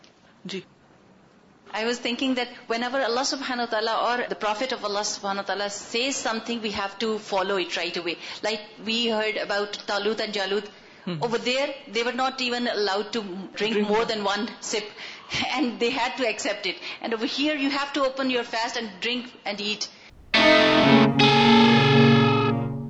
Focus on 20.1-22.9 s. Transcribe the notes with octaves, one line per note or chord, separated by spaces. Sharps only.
F2 A3 D#4
C#3 A#3
A#2 C#3 A#3 G#4 A4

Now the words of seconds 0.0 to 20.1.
جی I was thinking that whenever اللہ سبحان و تعالیٰ اور دا پروفیٹ آف اللہ سبحن و تعالی says something we have to follow it right to way like we heard about Talut and جالوت over there they were not even allowed to drink more than one sip and they had to accept it and over here you have to open your fast and drink and eat